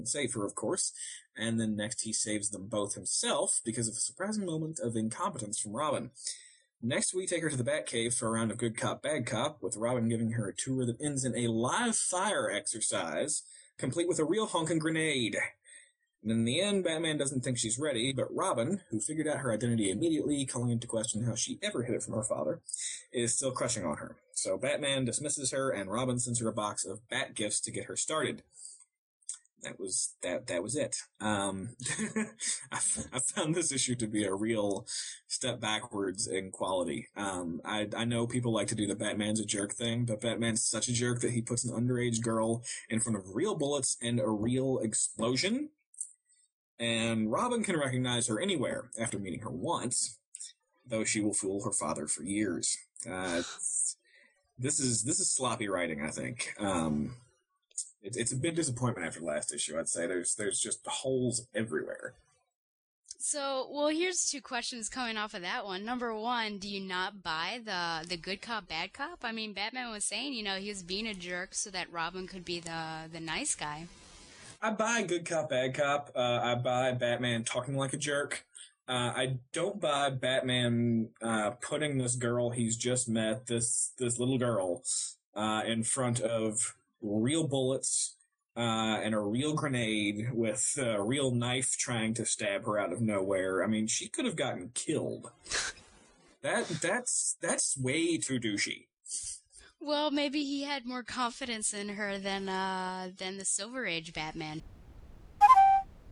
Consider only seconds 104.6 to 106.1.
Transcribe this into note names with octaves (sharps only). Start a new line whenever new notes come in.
G#5
C6
G5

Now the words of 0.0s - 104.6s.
save her, of course. And then next, he saves them both himself because of a surprising moment of incompetence from Robin. Next, we take her to the Batcave for a round of good cop, bad cop, with Robin giving her a tour that ends in a live fire exercise, complete with a real honking grenade. And in the end, Batman doesn't think she's ready, but Robin, who figured out her identity immediately, calling into question how she ever hid it from her father, is still crushing on her. So Batman dismisses her, and Robin sends her a box of bat gifts to get her started. That was that. That was it. Um, I, found this issue to be a real step backwards in quality. Um, I, I know people like to do the Batman's a jerk thing, but Batman's such a jerk that he puts an underage girl in front of real bullets and a real explosion. And Robin can recognize her anywhere after meeting her once, though she will fool her father for years. Uh, this is this is sloppy writing, I think. Um, it, it's a big disappointment after the last issue. I'd say there's there's just holes everywhere. So, well, here's two questions coming off of that one. Number one, do you not buy the the good cop, bad cop? I mean, Batman was saying, you know, he was being a jerk so that Robin could be the the nice guy. I buy good cop, bad cop. Uh, I buy Batman talking like a jerk. Uh, I don't buy Batman uh, putting this girl he's just met, this this little girl, uh, in front of real bullets uh, and a real grenade with a real knife trying to stab her out of nowhere. I mean, she could have gotten killed. That that's that's way too douchey. Well, maybe he had more confidence in her than uh than the Silver Age Batman.